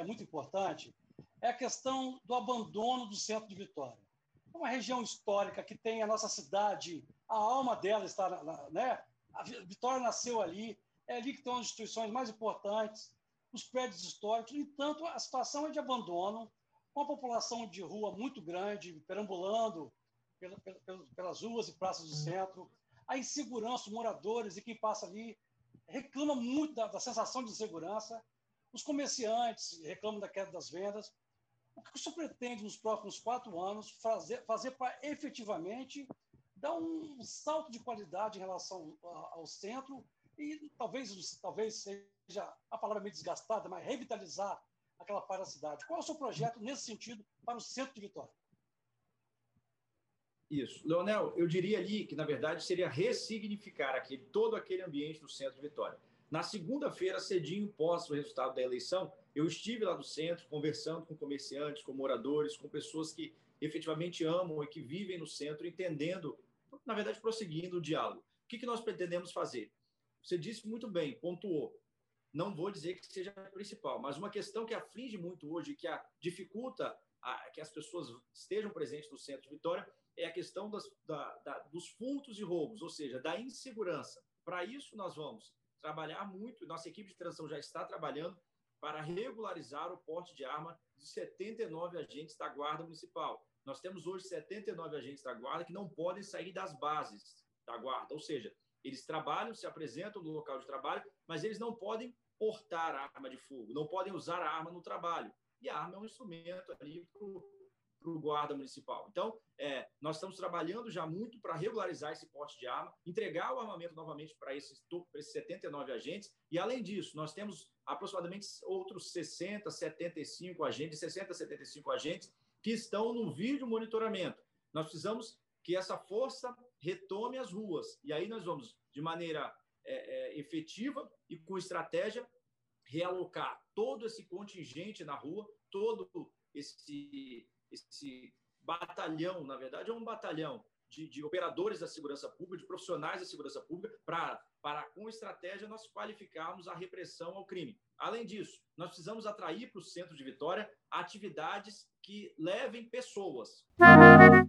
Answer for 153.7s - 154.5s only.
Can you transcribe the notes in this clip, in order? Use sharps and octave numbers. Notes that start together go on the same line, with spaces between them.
F#2 D#3 G#3 B3 F4
D#4
F4
F#4
F#4